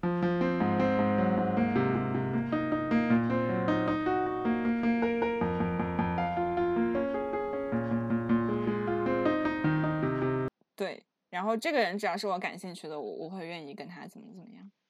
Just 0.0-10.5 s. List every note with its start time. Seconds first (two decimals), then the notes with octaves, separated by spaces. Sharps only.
0.03 F3
0.23 F3
0.41 C4
0.60 G#2
0.80 C4
0.99 G#2
1.18 F#3
1.38 G#2
1.57 A#3
1.76 C3
1.95 C3
2.14 C3
2.33 A#3
2.52 D#4
2.72 D#4
2.91 A#3
3.10 A#2
3.30 C4
3.49 F#3
3.68 D#4
3.88 D#4
4.06 F#4
4.26 F#4
4.45 A#3
4.65 A#3
4.83 A#3
5.02 A#4
5.22 A#4
5.41 F2
5.60 F2
5.80 F2
5.99 F2
6.18 F5
6.37 F4
6.57 F4
6.76 A#3
6.95 C#4
7.14 G#4
7.33 G#4
7.53 C#4
7.72 A#2
7.91 A#2
8.10 A#2
8.29 A#2
8.49 G#3
8.67 G#3
8.87 F4
9.06 C4
9.25 D#4
9.45 D#4
9.64 D#3
9.84 D#4
10.03 C3
10.22 C3